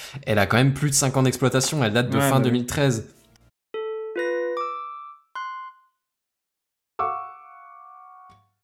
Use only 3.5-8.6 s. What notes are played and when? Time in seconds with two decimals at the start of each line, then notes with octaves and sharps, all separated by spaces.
3.74 A4
4.16 F4 B4 A#6
4.57 D6 E6
5.35 C6 F#6
6.99 F5 F#5 C#6 D6 E6